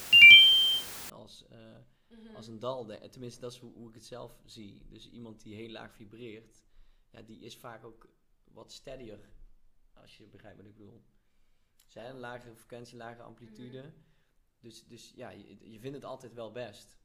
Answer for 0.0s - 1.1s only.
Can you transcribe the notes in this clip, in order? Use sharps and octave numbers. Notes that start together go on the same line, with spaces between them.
F7
D7
G7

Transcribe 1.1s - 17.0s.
als, eh, Mhm. als een dal. Tenminste, dat is hoe, hoe ik het zelf zie. Dus iemand die heel laag vibreert, ja, die is vaak ook wat steadier. Als je begrijpt wat ik bedoel. Zij een lagere frequentie, lagere amplitude. Mhm. Dus, dus ja, je, je vindt het altijd wel best.